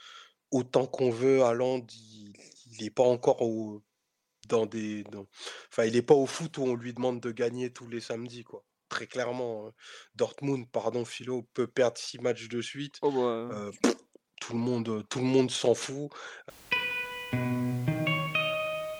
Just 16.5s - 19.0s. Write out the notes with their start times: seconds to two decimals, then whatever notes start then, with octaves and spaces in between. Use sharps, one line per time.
16.72 B4
17.33 B2
17.88 D#3
18.07 C#5
18.35 D#5